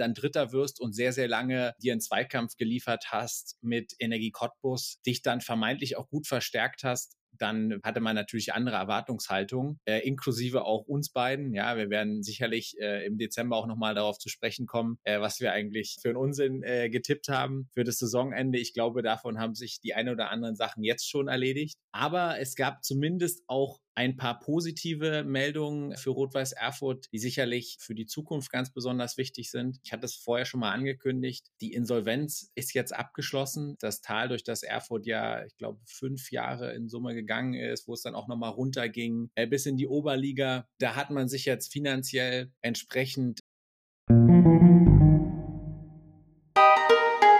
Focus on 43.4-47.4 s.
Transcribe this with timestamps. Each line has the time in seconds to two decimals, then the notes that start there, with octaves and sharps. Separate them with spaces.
44.10 A#2
44.29 F3
44.45 E3
44.61 F3
44.86 G1
45.01 D#3
46.56 G4 D#5 B5
46.76 A#5
46.89 A#4
47.22 G#4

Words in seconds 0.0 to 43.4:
dann Dritter wirst und sehr, sehr lange dir einen Zweikampf geliefert hast mit Energie Cottbus, dich dann vermeintlich auch gut verstärkt verstärkt hast, dann hatte man natürlich andere Erwartungshaltung, äh, inklusive auch uns beiden. Ja, wir werden sicherlich äh, im Dezember auch nochmal darauf zu sprechen kommen, äh, was wir eigentlich für einen Unsinn äh, getippt haben für das Saisonende. Ich glaube, davon haben sich die eine oder anderen Sachen jetzt schon erledigt. Aber es gab zumindest auch ein paar positive Meldungen für Rot-Weiß Erfurt, die sicherlich für die Zukunft ganz besonders wichtig sind. Ich hatte es vorher schon mal angekündigt. Die Insolvenz ist jetzt abgeschlossen. Das Tal, durch das Erfurt ja, ich glaube, fünf Jahre in Summe gegangen ist, wo es dann auch nochmal runterging, äh, bis in die Oberliga. Da hat man sich jetzt finanziell entsprechend